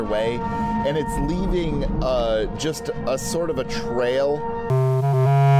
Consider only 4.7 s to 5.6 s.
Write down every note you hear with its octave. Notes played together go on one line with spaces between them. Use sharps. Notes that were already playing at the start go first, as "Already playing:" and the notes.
Already playing: C3
C#3
C3
C#3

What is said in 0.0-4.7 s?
way and it's leaving uh, just a sort of a trail